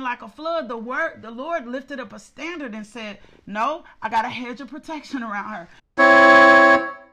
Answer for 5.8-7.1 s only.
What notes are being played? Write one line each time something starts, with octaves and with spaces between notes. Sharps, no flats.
C4 E4 C#5